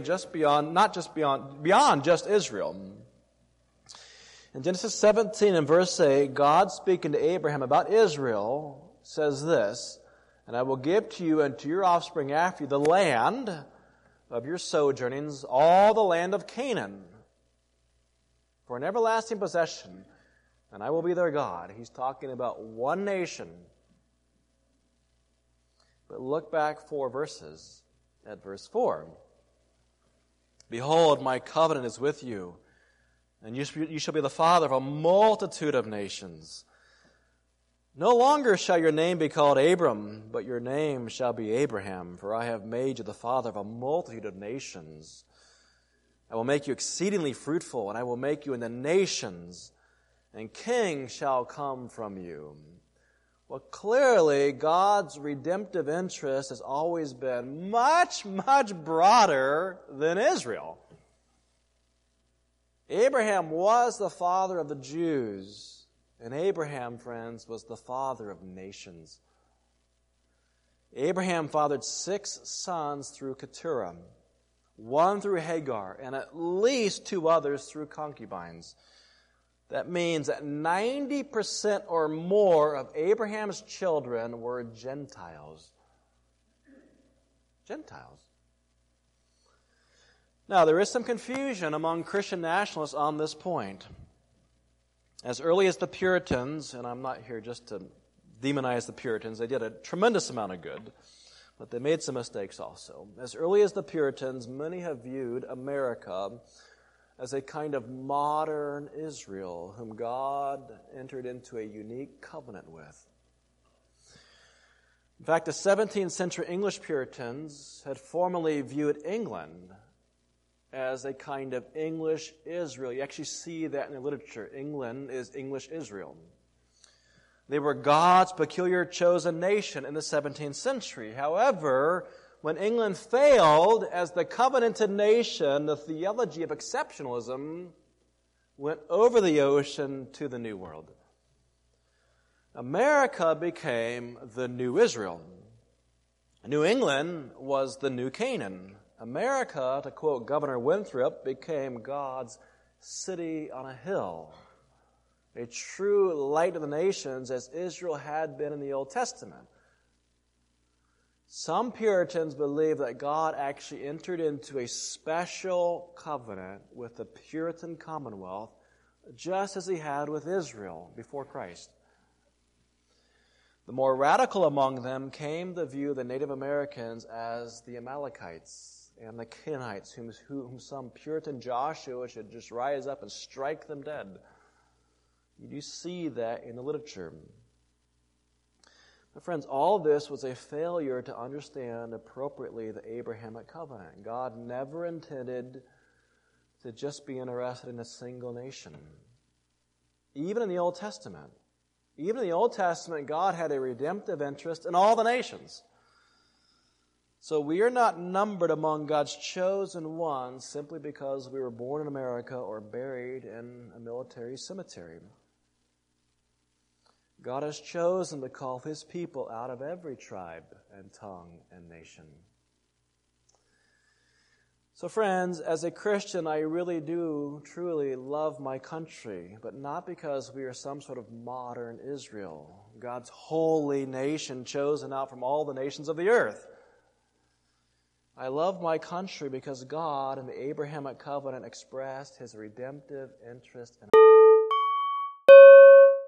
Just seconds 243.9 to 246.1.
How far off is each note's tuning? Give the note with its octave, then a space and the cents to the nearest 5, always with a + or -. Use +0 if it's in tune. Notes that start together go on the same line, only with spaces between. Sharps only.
A4 +0
C#6 +20
C#5 -15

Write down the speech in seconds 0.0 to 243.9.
just beyond, not just beyond, beyond just Israel. In Genesis 17 and verse 8, God speaking to Abraham about Israel says this, And I will give to you and to your offspring after you the land of your sojournings all the land of Canaan for an everlasting possession, and I will be their God. He's talking about one nation. But look back four verses at verse 4. Behold, my covenant is with you, and you shall be the father of a multitude of nations. No longer shall your name be called Abram, but your name shall be Abraham, for I have made you the father of a multitude of nations. I will make you exceedingly fruitful, and I will make you in the nations, and kings shall come from you. Well, clearly, God's redemptive interest has always been much, much broader than Israel. Abraham was the father of the Jews. And Abraham, friends, was the father of nations. Abraham fathered six sons through Keturah, one through Hagar, and at least two others through concubines. That means that 90% or more of Abraham's children were Gentiles. Gentiles. Now, there is some confusion among Christian nationalists on this point. As early as the Puritans, and I'm not here just to demonize the Puritans, they did a tremendous amount of good, but they made some mistakes also. As early as the Puritans, many have viewed America as a kind of modern Israel whom God entered into a unique covenant with. In fact, the 17th century English Puritans had formerly viewed England as a kind of English Israel. You actually see that in the literature. England is English Israel. They were God's peculiar chosen nation in the 17th century. However, when England failed as the covenanted nation, the theology of exceptionalism went over the ocean to the New World. America became the new Israel. New England was the new Canaan. America, to quote Governor Winthrop, became God's city on a hill, a true light of the nations as Israel had been in the Old Testament. Some Puritans believe that God actually entered into a special covenant with the Puritan Commonwealth just as he had with Israel before Christ. The more radical among them came to view of the Native Americans as the Amalekites and the Canaanites, whom, whom some Puritan Joshua should just rise up and strike them dead. You do see that in the literature. But friends, all this was a failure to understand appropriately the Abrahamic covenant. God never intended to just be interested in a single nation. Even in the Old Testament, even in the Old Testament, God had a redemptive interest in all the nations. So we are not numbered among God's chosen ones simply because we were born in America or buried in a military cemetery. God has chosen to call his people out of every tribe and tongue and nation. So, friends, as a Christian, I really do truly love my country, but not because we are some sort of modern Israel, God's holy nation chosen out from all the nations of the earth. I love my country because God in the Abrahamic covenant expressed his redemptive interest in